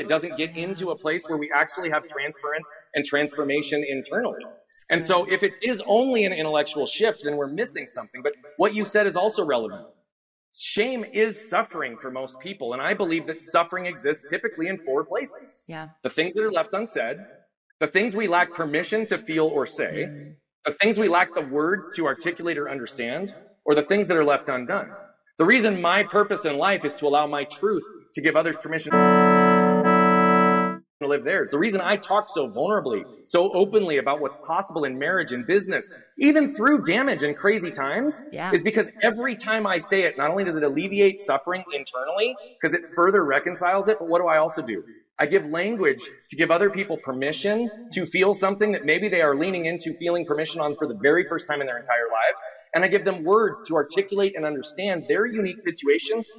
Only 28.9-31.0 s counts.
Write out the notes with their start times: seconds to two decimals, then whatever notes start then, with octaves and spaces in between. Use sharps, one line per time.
28.91 D3 F#3 B3 E4
29.83 D3 F#3 B3 E4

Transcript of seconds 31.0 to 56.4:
to live theirs. The reason I talk so vulnerably, so openly about what's possible in marriage and business, even through damage and crazy times, yeah. is because every time I say it, not only does it alleviate suffering internally, because it further reconciles it, but what do I also do? I give language to give other people permission to feel something that maybe they are leaning into feeling permission on for the very first time in their entire lives. And I give them words to articulate and understand their unique situation